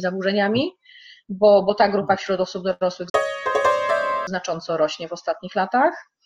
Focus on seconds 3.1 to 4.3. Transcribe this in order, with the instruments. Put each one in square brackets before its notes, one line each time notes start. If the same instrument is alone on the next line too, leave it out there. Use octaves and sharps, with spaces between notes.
[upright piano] C#5 D#5
C5
C#5
C5 D5
D5 E5